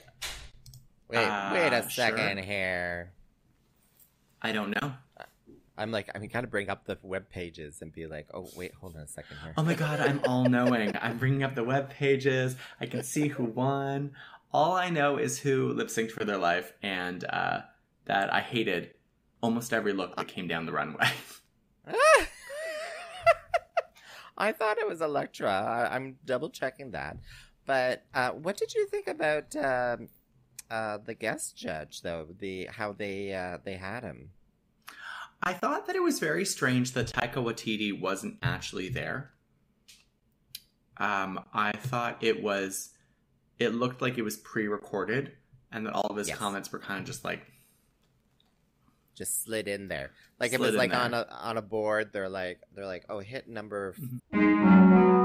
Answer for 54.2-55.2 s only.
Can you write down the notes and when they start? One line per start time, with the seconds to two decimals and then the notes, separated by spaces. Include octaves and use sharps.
54.33 G#3 D#4
54.62 F#3 C#4
54.90 F#3 B3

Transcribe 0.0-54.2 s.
Wait, Uh, wait a sure. second here. I don't know. I'm like, I'm gonna bring up the web pages and be like, oh wait, hold on a second here. Oh my god, I'm all knowing. I'm bringing up the web pages. I can see who won. All I know is who lip synced for their life, and uh, that I hated almost every look that came down the runway. I thought it was Electra. I, I'm double checking that. But uh, what did you think about um, uh, the guest judge, though? The how they uh, they had him. I thought that it was very strange that Taika Waititi wasn't actually there. Um, I thought it was, it looked like it was pre-recorded, and that all of his Yes. comments were kind of just like, Just slid in there, like it was like there. on a on a board. They're like they're like, oh, hit number Mhm.